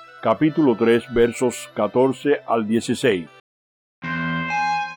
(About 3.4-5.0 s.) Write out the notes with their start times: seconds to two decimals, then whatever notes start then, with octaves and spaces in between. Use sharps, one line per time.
4.04 E2 C5
4.50 G#5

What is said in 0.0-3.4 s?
capítulo 3, versos 14 al 16.